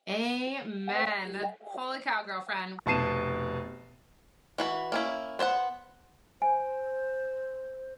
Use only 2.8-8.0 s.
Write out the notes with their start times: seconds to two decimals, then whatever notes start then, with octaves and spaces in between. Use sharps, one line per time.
2.86 F1 B2 A5 C7 D#7 E7
4.58 E3 F#4 B4
4.92 A#3 C#4 E4
5.39 B3 C5 D#5 F#5
6.42 C5 G#5